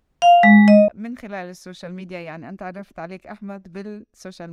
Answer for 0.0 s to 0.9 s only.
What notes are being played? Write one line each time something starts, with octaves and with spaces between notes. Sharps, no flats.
F5
G#3
D#5